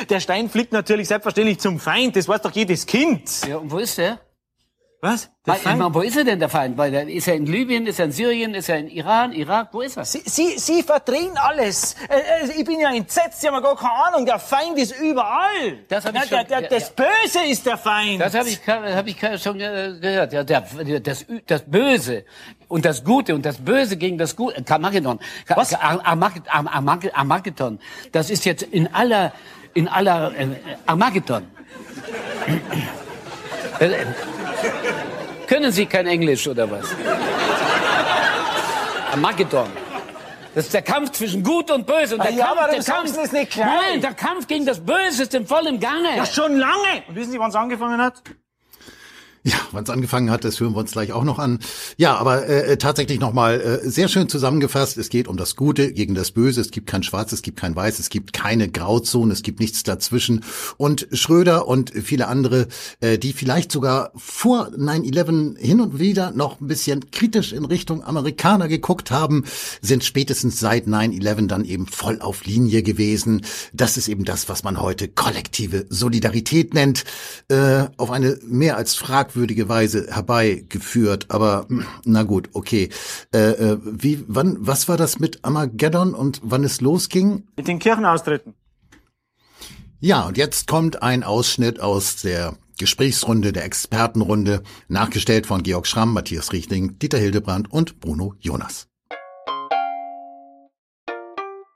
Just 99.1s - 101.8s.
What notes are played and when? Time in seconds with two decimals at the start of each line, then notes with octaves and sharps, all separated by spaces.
99.11 C#5 F5 F#5
99.47 C#3 C6
99.71 C#4 F5 G5
101.08 F4 A#4 D5
101.38 G4